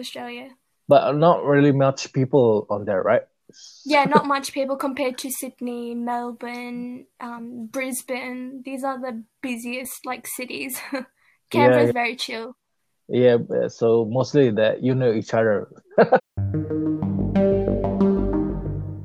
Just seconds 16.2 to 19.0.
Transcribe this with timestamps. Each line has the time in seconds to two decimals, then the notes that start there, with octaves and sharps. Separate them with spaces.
16.37 G2
16.54 D#3
16.70 D#3
16.86 D#3
17.02 G2
17.19 G1
17.35 G3
17.52 G1
17.68 G1
17.84 G2
18.00 G3
18.17 G1
18.33 D#3
18.49 G1
18.66 G1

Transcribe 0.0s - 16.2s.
Australia. But not really much people on there, right? Yeah, not much people compared to Sydney, Melbourne, um, Brisbane. These are the busiest like cities. Canberra's yeah. very chill. Yeah, so mostly that you know each other.